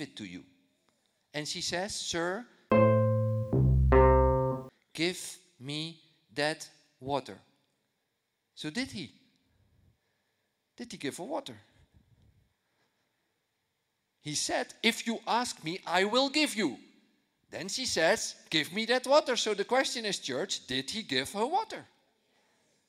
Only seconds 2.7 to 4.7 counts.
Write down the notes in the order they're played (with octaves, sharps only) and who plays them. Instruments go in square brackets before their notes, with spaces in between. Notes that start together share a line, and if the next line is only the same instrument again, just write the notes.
[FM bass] A2 [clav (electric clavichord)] C5
[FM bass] C2
[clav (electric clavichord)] C3